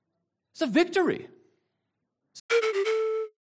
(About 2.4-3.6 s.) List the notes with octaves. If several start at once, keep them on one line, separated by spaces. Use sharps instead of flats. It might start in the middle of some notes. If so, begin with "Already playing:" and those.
A#4
A4
G4
A4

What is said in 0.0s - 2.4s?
It's a victory. It's